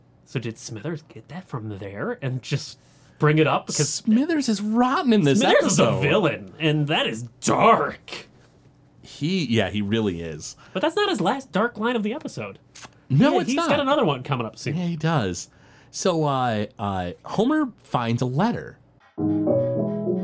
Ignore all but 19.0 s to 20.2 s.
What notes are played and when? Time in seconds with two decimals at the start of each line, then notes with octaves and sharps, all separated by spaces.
19.18 G#2 E3 G#3
19.46 B2 B3 F#4 C#5
19.75 E3 G#3 E4 G#4
20.04 F#3 E4 G#4